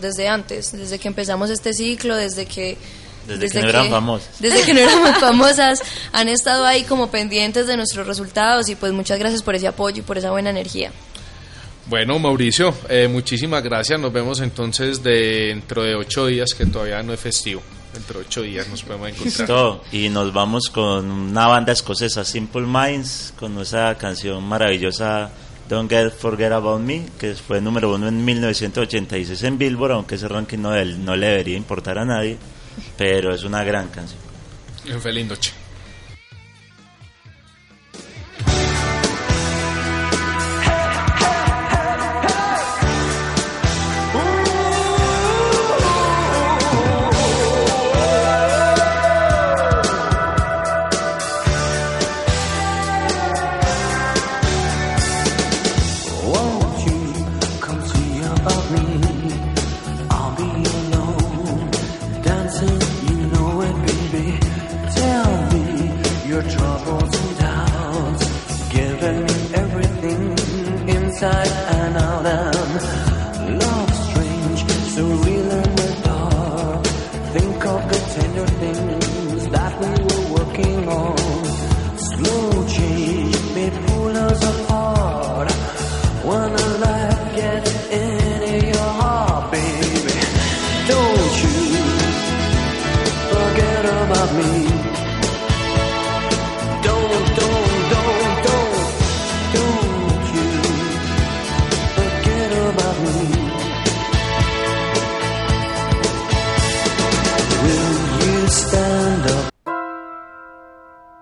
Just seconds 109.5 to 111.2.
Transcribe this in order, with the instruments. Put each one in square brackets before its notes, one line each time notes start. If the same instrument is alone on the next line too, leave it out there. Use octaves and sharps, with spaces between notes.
[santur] E4 C5 E5 F5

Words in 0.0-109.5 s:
desde antes, desde que empezamos este ciclo, desde que... Desde, que no eran famosas. Desde que no éramos famosas, han estado ahí como pendientes de nuestros resultados y pues muchas gracias por ese apoyo y por esa buena energía. Bueno, Mauricio, eh, muchísimas gracias. Nos vemos entonces dentro de ocho días, que todavía no es festivo dentro de ocho días nos podemos encontrar. Y nos vamos con una banda escocesa, Simple Minds, con esa canción maravillosa Don't Get Forget About Me, que fue número uno en 1986 en Billboard, aunque ese ranking no, no le debería importar a nadie, pero es una gran canción. Feliz noche.